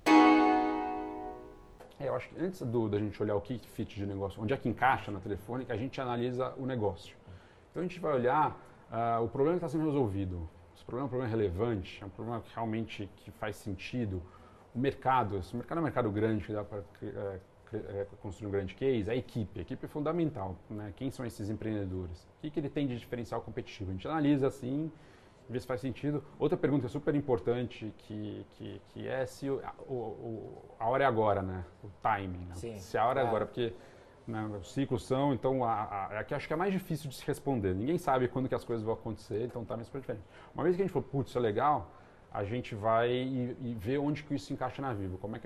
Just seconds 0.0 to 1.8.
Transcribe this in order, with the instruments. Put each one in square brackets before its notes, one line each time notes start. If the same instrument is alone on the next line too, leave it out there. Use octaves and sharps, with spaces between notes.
[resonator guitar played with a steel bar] B3 D#4 F#4 G#4